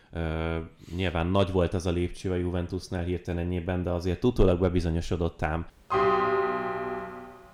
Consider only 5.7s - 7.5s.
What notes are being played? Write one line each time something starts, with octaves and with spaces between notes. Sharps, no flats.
B1 G4 C6 D#6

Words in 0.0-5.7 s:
Uh, nyilván nagy volt az a lépcső a Juventusnál hirtelenjében, de azért utólag bebizonyosodott